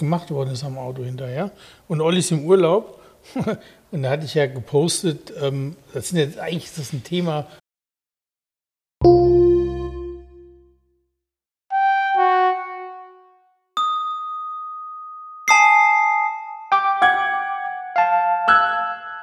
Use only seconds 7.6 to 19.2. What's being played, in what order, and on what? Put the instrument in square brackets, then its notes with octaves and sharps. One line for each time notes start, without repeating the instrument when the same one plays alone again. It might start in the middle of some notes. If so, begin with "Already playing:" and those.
[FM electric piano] C2 F4
[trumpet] G5
F#4
[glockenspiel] D#6
G#5 A5 D#6 C7
[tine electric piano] G5 D6
[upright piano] F#5 G#6
[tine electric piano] F5 A5
[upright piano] E6 F#6 G#6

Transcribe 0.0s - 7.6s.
gemacht worden ist am Auto hinterher. Und Olli ist im Urlaub. Und da hatte ich ja gepostet, ähm, das sind jetzt, eigentlich ist das ein Thema